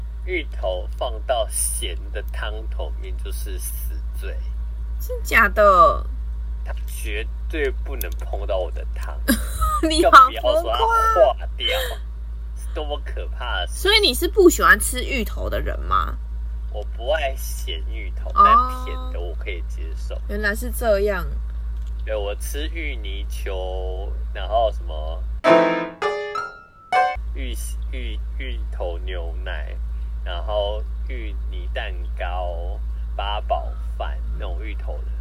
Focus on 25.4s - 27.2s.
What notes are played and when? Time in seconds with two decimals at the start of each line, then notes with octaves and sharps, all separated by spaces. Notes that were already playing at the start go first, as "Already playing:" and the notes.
25.44 E3 F3 A3 C4 D#4 E4
26.02 G#4 D5
26.35 E6 F6
26.92 C5 D5 F#5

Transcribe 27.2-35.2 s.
芋芋芋头牛奶，然后。芋泥蛋糕、八宝饭那种芋头的